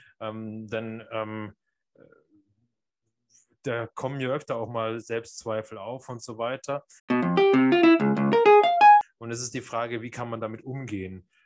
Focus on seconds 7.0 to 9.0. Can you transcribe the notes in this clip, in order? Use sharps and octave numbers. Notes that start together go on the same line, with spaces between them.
B2
F2
G4
C3
F4
E4
C#2
C#2
A#4
G#4
F5
G#5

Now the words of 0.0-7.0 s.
Ähm, denn ähm, da kommen ja öfter auch mal Selbstzweifel auf und so weiter.